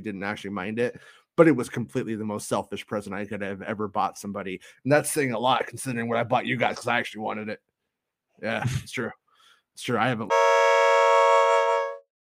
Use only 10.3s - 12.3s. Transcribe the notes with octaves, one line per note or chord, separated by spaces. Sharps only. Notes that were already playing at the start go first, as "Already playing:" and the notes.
A#4 C#5 E5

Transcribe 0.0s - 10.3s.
didn't actually mind it. But it was completely the most selfish present I could have ever bought somebody. And that's saying a lot considering what I bought you guys because I actually wanted it. Yeah, it's true. It's true. I haven't